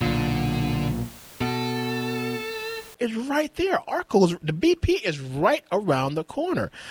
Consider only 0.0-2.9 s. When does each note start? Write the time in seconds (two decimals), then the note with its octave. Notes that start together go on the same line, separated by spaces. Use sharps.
0.01 B1 A#2 D3
1.41 B2 A4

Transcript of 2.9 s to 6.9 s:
is right there. Arco's, the BP is right around the corner.